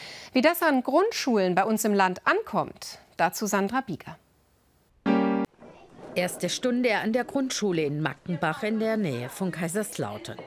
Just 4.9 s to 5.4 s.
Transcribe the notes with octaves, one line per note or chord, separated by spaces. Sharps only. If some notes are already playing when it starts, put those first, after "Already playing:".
G3 A#3 C#4 G4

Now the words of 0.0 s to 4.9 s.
Wie das an Grundschulen bei uns im Land ankommt, dazu Sandra Bieger.